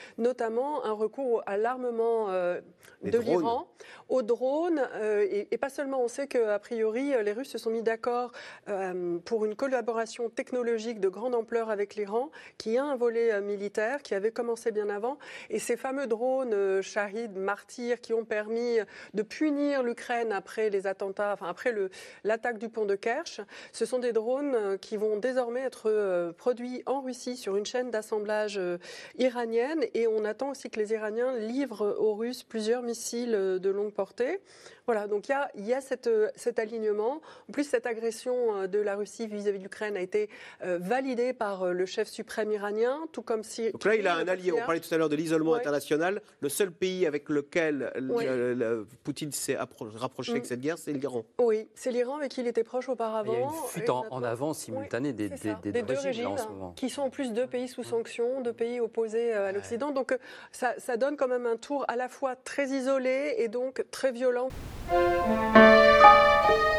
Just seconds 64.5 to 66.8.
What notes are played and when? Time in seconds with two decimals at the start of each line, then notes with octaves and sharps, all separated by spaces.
64.89 F4 C5
65.25 A3
65.55 A3 D5
66.00 G#5 D#6
66.45 A4 D#5 G#5